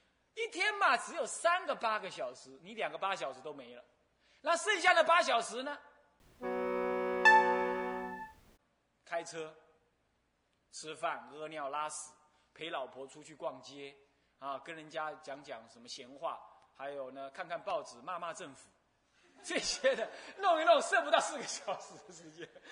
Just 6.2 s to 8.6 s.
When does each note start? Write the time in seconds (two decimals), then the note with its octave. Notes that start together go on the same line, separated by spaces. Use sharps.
6.42 F#3 B3
7.25 A5